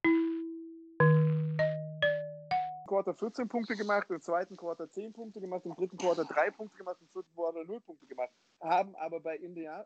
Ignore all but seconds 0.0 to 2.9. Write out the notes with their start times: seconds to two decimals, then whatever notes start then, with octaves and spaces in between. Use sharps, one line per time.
0.04 E4
1.00 D#3
1.59 D#5
2.02 D5
2.51 F#5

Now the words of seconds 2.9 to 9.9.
Quarter 14 Punkte gemacht, im zweiten Quarter 10 Punkte gemacht, im dritten Quarter 3 Punkte gemacht, im vierten Quarter 0 Punkte gemacht. Haben aber bei Indian